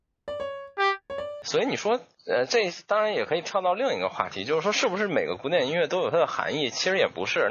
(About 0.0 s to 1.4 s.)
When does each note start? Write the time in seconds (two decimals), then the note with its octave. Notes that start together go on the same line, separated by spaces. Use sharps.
0.28 D5
0.40 C#5
0.78 G4
1.10 C#5
1.18 D5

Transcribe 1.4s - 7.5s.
所以你说，呃，这当然也可以跳到另一个话题，就是说，是不是每个古典音乐都有它的含义？其实也不是。